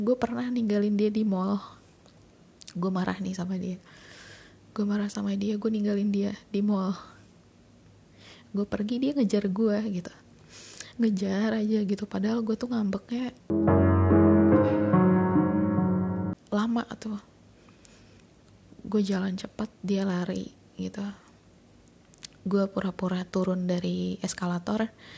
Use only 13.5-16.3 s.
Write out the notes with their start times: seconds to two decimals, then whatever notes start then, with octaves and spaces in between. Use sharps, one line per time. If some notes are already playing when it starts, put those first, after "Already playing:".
Already playing: F#2 E3 G#3
13.68 F#2
14.10 E3 G#3
14.52 G#2 C5
14.93 F#3
15.35 G#2
15.77 F#3